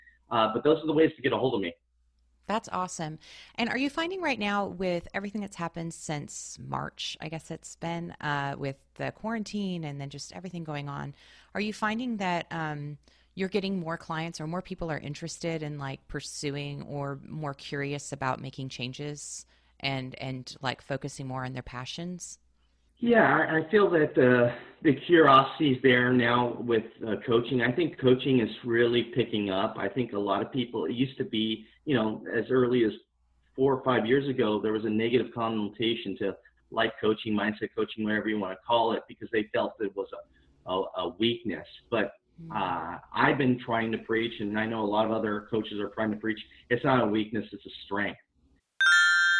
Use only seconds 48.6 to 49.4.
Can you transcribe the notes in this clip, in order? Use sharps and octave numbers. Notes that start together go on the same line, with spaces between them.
G6
F6
A6